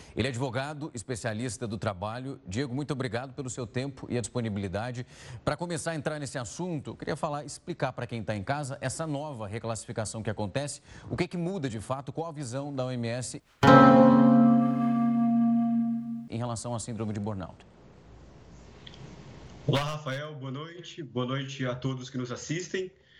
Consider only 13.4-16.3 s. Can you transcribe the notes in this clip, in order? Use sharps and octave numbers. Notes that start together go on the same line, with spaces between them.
C#3 A#3 C4